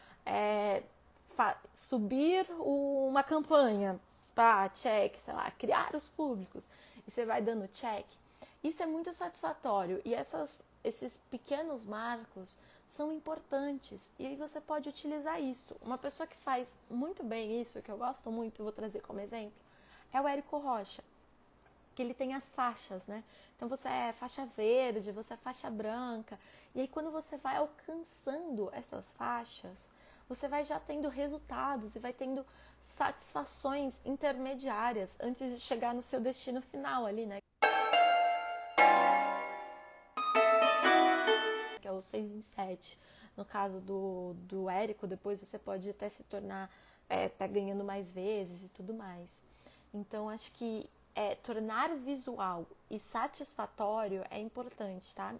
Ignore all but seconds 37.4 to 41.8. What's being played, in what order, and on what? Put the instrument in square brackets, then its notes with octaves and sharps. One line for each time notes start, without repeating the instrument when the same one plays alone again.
[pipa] A4 G5
F5
B2 G3 C#4 F4
[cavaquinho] D#6
A4 E5
D5 D#5
E4 F#4 F#5 D6
A4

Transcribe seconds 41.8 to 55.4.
Que é o 6 em 7. No caso do, do Érico, depois você pode até se tornar, é, tá ganhando mais vezes e tudo mais. Então, acho que é, tornar visual e satisfatório é importante, tá?